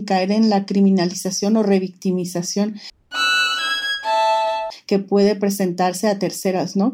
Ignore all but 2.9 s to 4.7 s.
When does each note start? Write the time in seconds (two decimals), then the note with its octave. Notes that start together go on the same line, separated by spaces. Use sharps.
3.13 E6 F#6
3.60 G#6
4.04 E5 A5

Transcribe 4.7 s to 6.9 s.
que puede presentarse a terceras, ¿no?